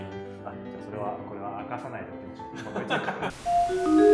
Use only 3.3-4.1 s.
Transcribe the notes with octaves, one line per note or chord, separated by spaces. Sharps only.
F5
F#4
D#4
G#4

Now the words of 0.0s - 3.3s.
あじゃあそれはこれは明かさないでおきましょう。